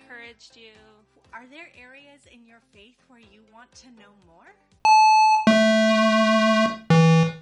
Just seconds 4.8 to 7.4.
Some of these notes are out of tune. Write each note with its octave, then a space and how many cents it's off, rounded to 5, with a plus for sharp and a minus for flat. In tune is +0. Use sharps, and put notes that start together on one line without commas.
A5 -25
A3 -5
E3 -20